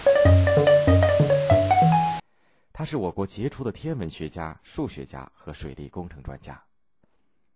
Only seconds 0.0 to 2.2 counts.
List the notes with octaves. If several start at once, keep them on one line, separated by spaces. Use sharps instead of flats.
C#5
D5
F#2 D#5
D5
D3
D5
F#2 D#5
D#5
D5
D3
C#5
G2 E5
F#5
E3
G#5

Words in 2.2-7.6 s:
他是我国杰出的天文学家、数学家和水利工程专家。